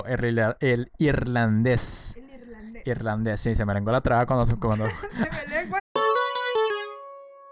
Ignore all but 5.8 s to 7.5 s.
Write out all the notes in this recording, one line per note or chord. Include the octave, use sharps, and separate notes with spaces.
A4 C#5
B4
B4
A4
G#4